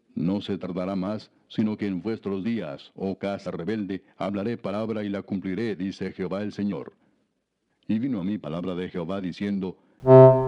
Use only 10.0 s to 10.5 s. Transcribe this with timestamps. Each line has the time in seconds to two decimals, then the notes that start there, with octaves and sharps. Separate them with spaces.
10.05 C3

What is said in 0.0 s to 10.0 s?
No se tardará más, sino que en vuestros días, oh casa rebelde, hablaré palabra y la cumpliré, dice Jehová el Señor. Y vino a mí palabra de Jehová diciendo,